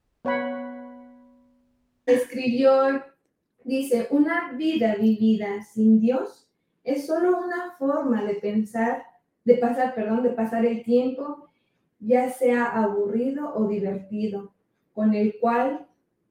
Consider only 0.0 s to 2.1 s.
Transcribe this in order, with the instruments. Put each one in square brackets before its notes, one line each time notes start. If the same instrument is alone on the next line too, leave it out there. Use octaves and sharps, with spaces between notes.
[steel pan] B3 C#5 F#5 B5